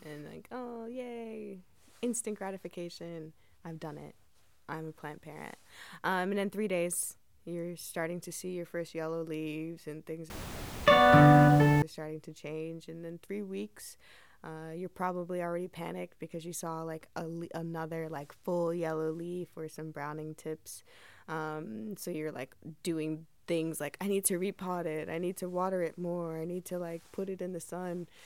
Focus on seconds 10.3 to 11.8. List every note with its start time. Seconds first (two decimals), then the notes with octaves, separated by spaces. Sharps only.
10.88 B3 C#5 D5
11.13 D3
11.60 A4